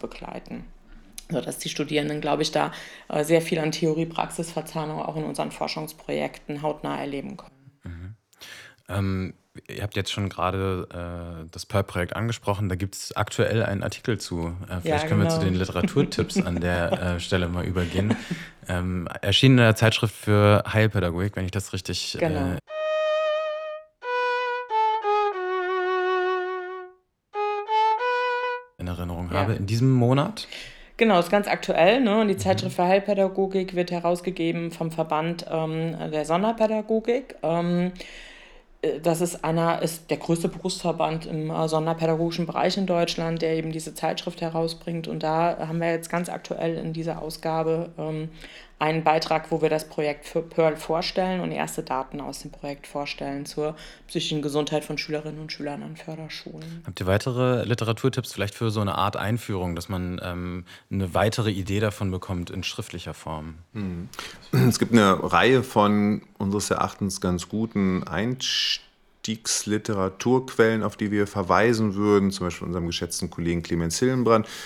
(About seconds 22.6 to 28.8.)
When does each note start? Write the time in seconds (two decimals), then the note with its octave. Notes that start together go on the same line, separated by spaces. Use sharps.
22.73 D#5
24.05 B4
24.71 A4
25.04 G#4
25.37 F#4
27.35 G#4
27.68 A4
28.01 B4